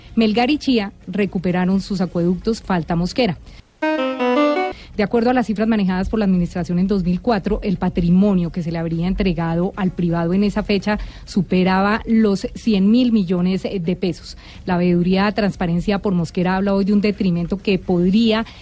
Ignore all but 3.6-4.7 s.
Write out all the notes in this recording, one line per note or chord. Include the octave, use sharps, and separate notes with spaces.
D#4
C4
B3
D4
F#4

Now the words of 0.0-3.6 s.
Melgar y Chía recuperaron sus acueductos Falta Mosquera.